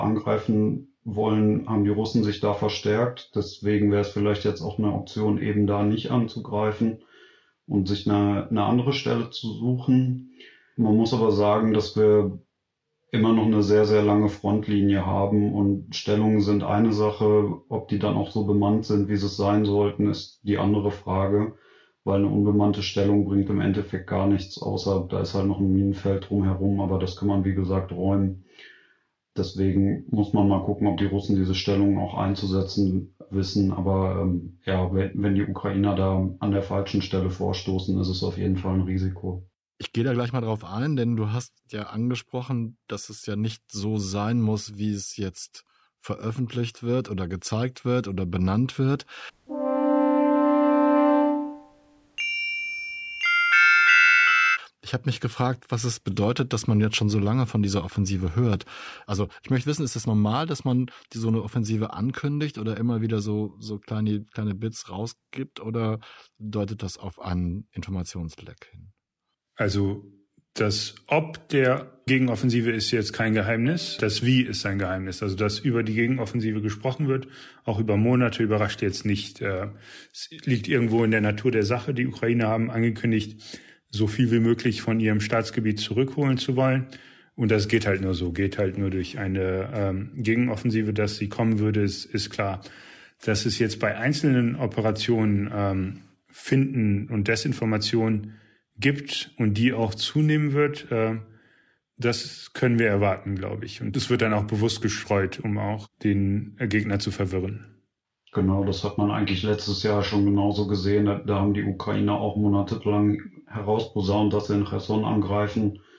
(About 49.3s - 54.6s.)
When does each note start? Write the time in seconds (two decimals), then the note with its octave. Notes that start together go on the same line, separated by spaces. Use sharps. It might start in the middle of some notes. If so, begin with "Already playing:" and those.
49.50 C4 D4
52.18 D7 F7
53.21 F6 C7 F7
53.52 F6 G6 A6 C#7 E7
53.87 F#6 G6 B6 C7 E7 F7
54.27 E6 C#7 E7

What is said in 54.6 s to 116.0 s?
Ich habe mich gefragt, was es bedeutet, dass man jetzt schon so lange von dieser Offensive hört. Also ich möchte wissen, ist es normal, dass man die so eine Offensive ankündigt oder immer wieder so so kleine kleine Bits rausgibt oder deutet das auf einen Informationsleck hin? Also das Ob der Gegenoffensive ist jetzt kein Geheimnis. Das Wie ist ein Geheimnis. Also, dass über die Gegenoffensive gesprochen wird, auch über Monate, überrascht jetzt nicht. Äh, es liegt irgendwo in der Natur der Sache. Die Ukrainer haben angekündigt, so viel wie möglich von ihrem Staatsgebiet zurückholen zu wollen. Und das geht halt nur so, geht halt nur durch eine ähm, Gegenoffensive, dass sie kommen würde, ist, ist klar. Dass es jetzt bei einzelnen Operationen ähm, Finden und Desinformation gibt und die auch zunehmen wird, äh, das können wir erwarten, glaube ich. Und das wird dann auch bewusst gestreut, um auch den Gegner zu verwirren. Genau, das hat man eigentlich letztes Jahr schon genauso gesehen. Da, da haben die Ukrainer auch monatelang herausposaunt, dass sie in Cherson angreifen.